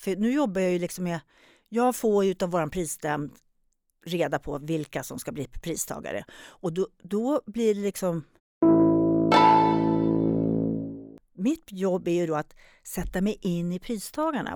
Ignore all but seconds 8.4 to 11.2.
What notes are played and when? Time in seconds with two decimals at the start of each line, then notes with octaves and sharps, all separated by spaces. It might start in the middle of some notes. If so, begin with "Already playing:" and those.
8.63 A1 E4
9.32 A4 A5 B5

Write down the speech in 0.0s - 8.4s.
För nu jobbar jag ju liksom med, jag får ju av våran prisnämnd reda på vilka som ska bli pristagare. Och då, då blir det liksom,